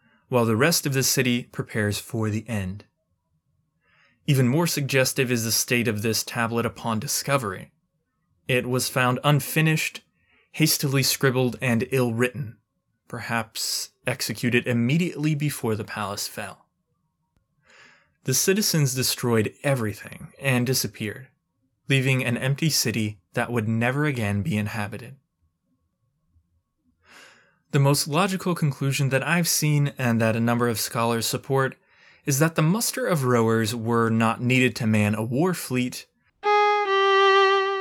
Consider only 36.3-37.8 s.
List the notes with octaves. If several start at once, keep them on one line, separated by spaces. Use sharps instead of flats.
G#4
G4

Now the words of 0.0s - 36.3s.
while the rest of the city prepares for the end. Even more suggestive is the state of this tablet upon discovery. It was found unfinished, hastily scribbled, and ill written, perhaps executed immediately before the palace fell. The citizens destroyed everything and disappeared, leaving an empty city that would never again be inhabited. The most logical conclusion that I've seen and that a number of scholars support is that the muster of rowers were not needed to man a war fleet,